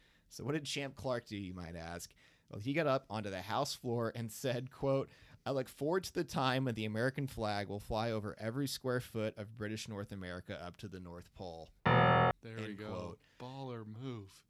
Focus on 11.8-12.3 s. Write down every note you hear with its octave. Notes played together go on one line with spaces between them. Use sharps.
E1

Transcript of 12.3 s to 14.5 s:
There we go. quote. Baller move.